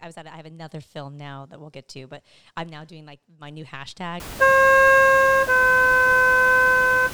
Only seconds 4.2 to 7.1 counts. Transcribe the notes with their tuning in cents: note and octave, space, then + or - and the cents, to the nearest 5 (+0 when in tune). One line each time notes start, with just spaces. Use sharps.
C5 +45
C5 -45